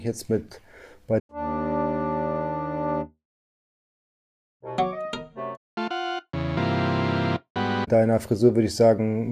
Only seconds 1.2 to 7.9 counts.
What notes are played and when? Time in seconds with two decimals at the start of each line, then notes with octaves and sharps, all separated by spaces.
1.32 D#2 D4
4.64 C2 B2
4.78 F#3 C#5 C#6 D6
4.93 D#5
5.13 A#4
5.36 F#2 C3 A3
5.77 A3 F4
5.90 F4 F#5
6.33 E2 C#3
6.57 G2 C3 E3 A#3 F4
7.56 G#2 G3 B3 F#4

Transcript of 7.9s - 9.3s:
deiner Frisur würde ich sagen,